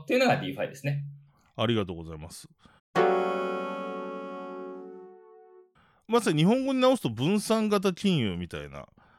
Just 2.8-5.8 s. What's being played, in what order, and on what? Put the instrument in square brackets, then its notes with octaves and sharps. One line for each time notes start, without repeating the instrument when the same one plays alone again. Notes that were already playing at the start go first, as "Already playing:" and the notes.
[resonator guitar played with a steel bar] F#3 [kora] G3 A#3 B3 [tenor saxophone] C#4 [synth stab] F#4 A4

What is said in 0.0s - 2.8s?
というのが DeFi ですね。ありがとうございます。